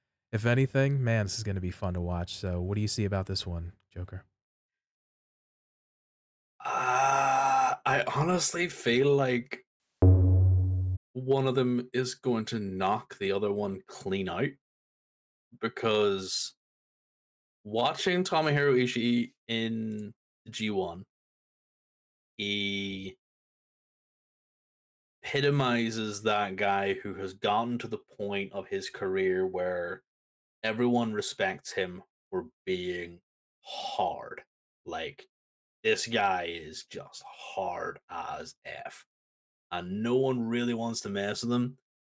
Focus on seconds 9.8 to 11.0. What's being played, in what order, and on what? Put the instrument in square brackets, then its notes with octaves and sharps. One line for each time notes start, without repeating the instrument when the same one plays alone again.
[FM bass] F#2